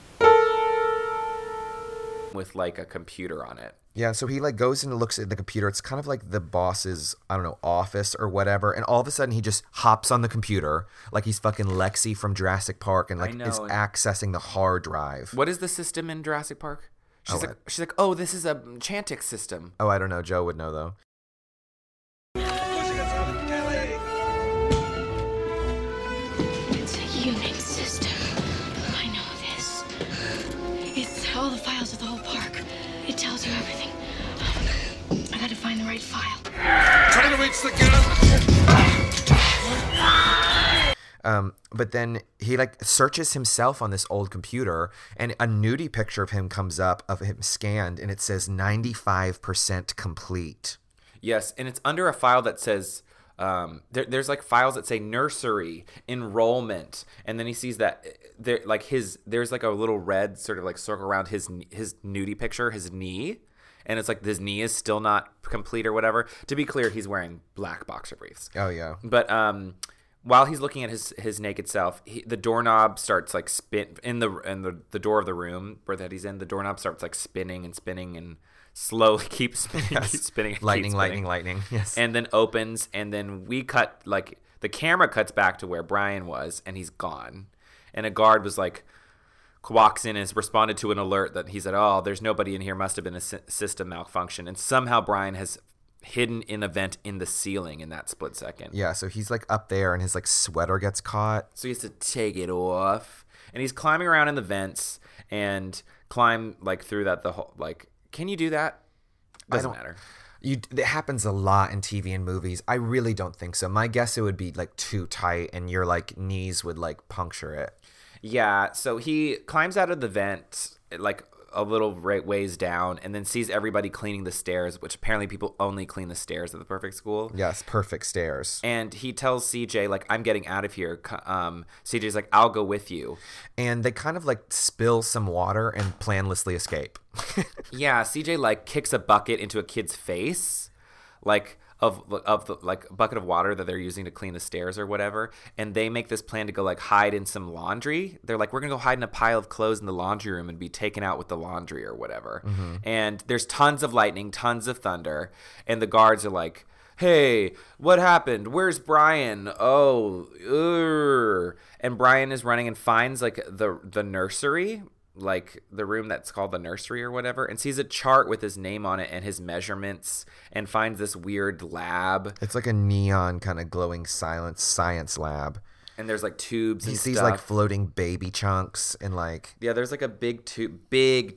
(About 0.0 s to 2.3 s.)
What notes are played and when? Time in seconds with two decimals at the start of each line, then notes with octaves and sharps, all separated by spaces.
0.21 A4 A#4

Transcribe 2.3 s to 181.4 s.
with like a computer on it. Yeah, so he like goes and looks at the computer. It's kind of like the boss's, I don't know, office or whatever. And all of a sudden he just hops on the computer like he's fucking Lexi from Jurassic Park and like know, is and- accessing the hard drive. What is the system in Jurassic Park? She's Oh, like, I- she's like, oh, this is a Chantix system. Oh, I don't know. Joe would know though. Gotta find the right file. Trying to reach the gun. Um, but then he like searches himself on this old computer, and a nudie picture of him comes up of him scanned, and it says ninety five percent complete. Yes, and it's under a file that says um, there, there's like files that say nursery enrollment, and then he sees that uh, there like his there's like a little red sort of like circle around his his nudie picture, his knee, and it's like his knee is still not complete or whatever. To be clear, he's wearing black boxer briefs. Oh yeah. But um, while he's looking at his his naked self, he, the doorknob starts like spin in the in the, the door of the room where that he's in. The doorknob starts like spinning and spinning and slowly keeps spinning, keeps spinning, and keeps Lightning, spinning. lightning, lightning. Yes. and then opens, and then we cut like the camera cuts back to where Brian was, and he's gone. And a guard was like walks in and has responded to an alert that he said, "Oh, there's nobody in here. Must have been a system malfunction." And somehow Brian has hidden in a vent in the ceiling in that split second. Yeah, so he's like up there and his like sweater gets caught. So he has to take it off. And he's climbing around in the vents and climb like through that the whole like can you do that? Doesn't matter. You it happens a lot in TV and movies. I really don't think so. My guess it would be like too tight and your like knees would like puncture it. Yeah, so he climbs out of the vent like a little right ways down and then sees everybody cleaning the stairs, which apparently people only clean the stairs at the perfect school. Yes, perfect stairs. And he tells CJ like I'm getting out of here. Um CJ's like I'll go with you. And they kind of like spill some water and planlessly escape. Yeah, CJ like kicks a bucket into a kid's face, like of of the like bucket of water that they're using to clean the stairs or whatever. And they make this plan to go like hide in some laundry. They're like, we're gonna go hide in a pile of clothes in the laundry room and be taken out with the laundry or whatever. Mm-hmm. And there's tons of lightning, tons of thunder, and the guards are like. Hey, what happened? Where's Brian? Oh, ugh." and Brian is running and finds like the the nursery like the room that's called the nursery or whatever and sees a chart with his name on it and his measurements and finds this weird lab It's like a neon kind of glowing silence science lab. and there's like tubes He and sees stuff. like floating baby chunks and like yeah there's like a big tube big